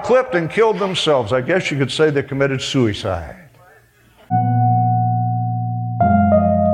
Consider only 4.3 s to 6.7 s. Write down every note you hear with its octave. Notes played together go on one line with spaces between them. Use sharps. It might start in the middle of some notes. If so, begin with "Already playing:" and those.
Already playing: A#2 F3 B3 F#5
F#2 F3 G#3 F5
D#5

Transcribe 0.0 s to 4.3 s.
cliff and killed themselves. I guess you could say they committed suicide.